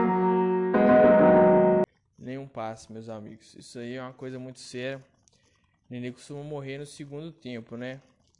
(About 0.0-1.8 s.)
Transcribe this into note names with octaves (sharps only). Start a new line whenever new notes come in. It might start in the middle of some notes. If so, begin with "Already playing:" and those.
Already playing: F#3 A#3
G#3 B3
G#3 B3
F#3 A#3
D#3 F#3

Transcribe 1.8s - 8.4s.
nenhum passe, meus amigos. Isso aí é uma coisa muito séria. Nenê costuma morrer no segundo tempo, né?